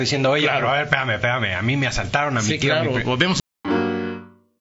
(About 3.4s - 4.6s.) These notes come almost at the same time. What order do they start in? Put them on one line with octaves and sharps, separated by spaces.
G2 F#3 A#3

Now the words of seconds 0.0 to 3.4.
diciendo, oye, Claro. pero a ver, espérame, espérame, a mí me asaltaron, a mi Sí, tío, mi claro. pri-". O vemos